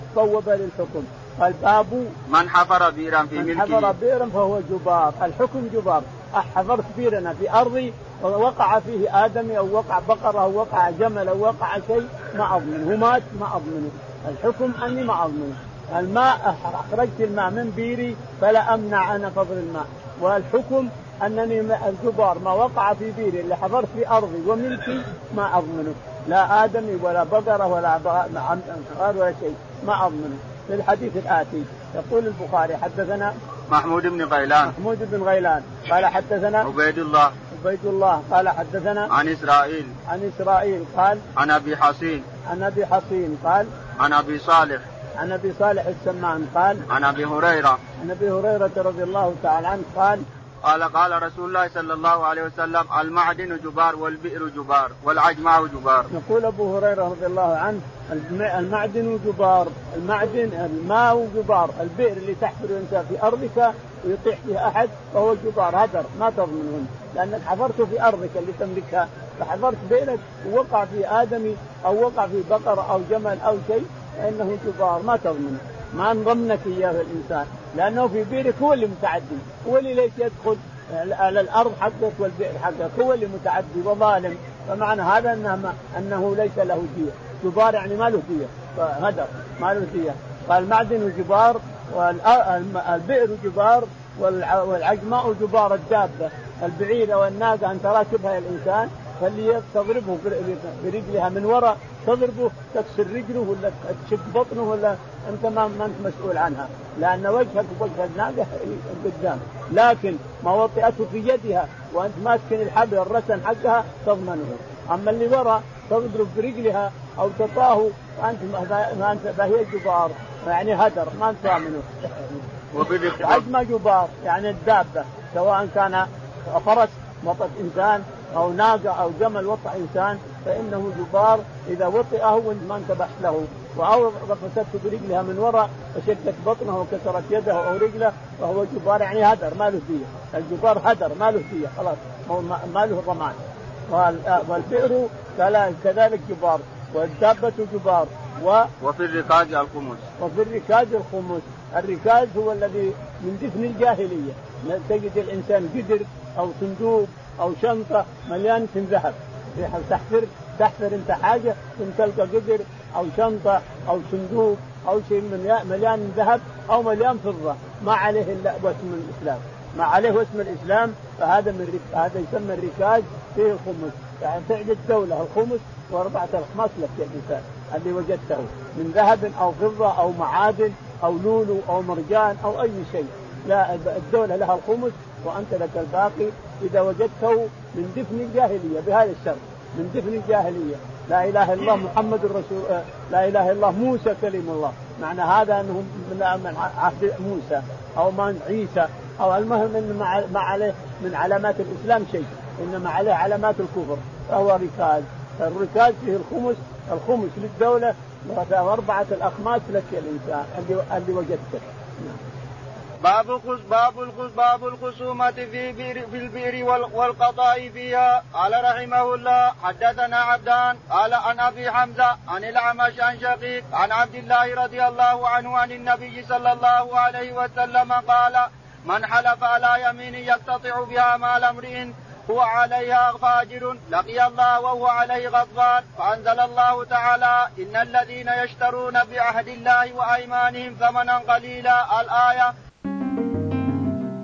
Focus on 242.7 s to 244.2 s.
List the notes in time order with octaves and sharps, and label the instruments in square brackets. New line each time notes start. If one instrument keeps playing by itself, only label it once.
[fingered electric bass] G3 [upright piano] C#4
[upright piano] C4
[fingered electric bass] C#4
[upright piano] A#3
[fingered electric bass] G2 [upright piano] D#3
[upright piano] C4
[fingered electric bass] A#3
[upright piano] C#3
[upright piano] C3 [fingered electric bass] G3
[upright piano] C3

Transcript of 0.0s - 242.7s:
صوب للحكم، قال باب من حفر بئرا في ملكه. من حفر بئرا فهو جبار، الحكم جبار، حفرت بيرنا في أرضي ووقع فيه آدمي أو وقع بقرة أو وقع جمل أو وقع شيء ما اضمنه مات ما اضمنه الحكم أني ما اضمنه الماء أخرجت الماء من بيري فلا أمنع أنا فضل الماء. والحكم أنني الجبار ما وقع في بيري اللي حفرت في أرضي وملكي ما اضمنه لا آدمي ولا بقرة ولا ولا شيء ما اضمنه في الحديث الآتي يقول البخاري حدثنا محمود بن غيلان. محمود بن غيلان. قال حدثنا عبيد الله. عبيد الله. قال حدثنا عن إسرائيل. عن إسرائيل. قال عن أبي حصين عن أبي حصين قال عن أبي صالح. عن أبي صالح السمان. قال عن أبي هريرة. عن أبي هريرة رضي الله تعالى عنه. قال قال قال رسول الله صلى الله عليه وسلم المعدن جبار والبئر جبار والعجماء جبار. يقول أبو هريرة رضي الله عنه المعدن جبار المعدن الماء جبار البئر اللي تحفر الانسان في أرضك ويطيح فيه أحد فهو جبار هدر. ما تضمنه لأنك حفرته في أرضك اللي تملكها. فحفرت بئرك ووقع في آدمي أو وقع في بقرة أو جمل أو شيء فإنه جبار. ما تضمنه ما نضمنك إياه الإنسان. لأنه في بئرك هو اللي متعدي. هو اللي ليش يدخل على الأرض حقك والبئر حقك؟ هو اللي متعدي وظالم. فمعنى هذا انه أنه ليس له دية جبار يعني ما له دية هدر ما له دية. فالمعدن جبار والبئر جبار والعجماء جبار الدابة. البعيرة والناقة أن تراكبها الإنسان فاللي تضربه برجلها من وراء تضربه تكسر رجله ولا تشق بطنه ولا أنت ما, ما أنت مسؤول عنها. لأن وجهك وجه الناقه قدام. لكن ما وطئته في يدها وأنت ماسك الحبل الرسن حقها تضمنه. أما اللي وراء تضرب برجلها أو تطاه وانت ما انت فهي جبار. يعني هدر ما أنت ضامنه عجمه جبار يعني الدابة سواء كان فرس وطئ إنسان أو ناقة أو جمل وطئ إنسان فإنه جبار. إذا وطئه وانت ما انتبهت له. أو غفسته برجلها من وراء وشدت بطنه وكسرت يده أو رجله فهو جبار يعني هدر ما له دية. الجبار هدر ما له دية خلاص. ما له ضمان والبئر كذلك جبار والدابة جبار و وفي الركاز الخمس. وفي الركاز الخمس. الركاز هو الذي من دفن الجاهلية. تجد الإنسان قدر أو صندوق أو شنطة مليان من ذهب تحفر تحفر أنت حاجة ثم تلقى قدر أو شنطة أو صندوق أو شيء مليان من ذهب أو مليان فضة. ما عليه إلا اسم الإسلام. ما عليه اسم الإسلام فهذا من هذا يسمى الركاز فيه الخمس يعني تعد الدولة الخمس وأربعة الاخماس لك يا الانسان اللي وجدته من ذهب أو فضة أو معادن أو لولو أو مرجان أو أي شيء. لا الدولة لها الخمس وأنت لك الباقي. إذا وجدته من دفن الجاهلية بهذا الشرط من دفن الجاهلية. لا إله إلا الله محمد رسول آه، لا إله إلا الله موسى كلم الله. معنى هذا انه من عهد موسى أو من عيسى أو المهم أن ما عليه من علامات الإسلام شيء. إنما عليه علامات الكفر فهو ركاز. الركاز فيه الخمس الخمس للدولة واربعه الأخماس لك الإنسان اللي اللي وجدته باب باب باب الخصومة في بير في البئر والقضاء فيها. قال رحمه الله حدثنا عبدان قال عن أبي حمزة عن الأعمش عن شقيق عن عبد الله رضي الله عنه عن النبي صلى الله عليه وسلم قال من حلف على يمين يقتطع بها مال امرئ هو عليها فاجر لقي الله وهو عليه غضبان. فأنزل الله تعالى إن الذين يشترون بعهد الله وأيمانهم ثمنا قليلا الآية.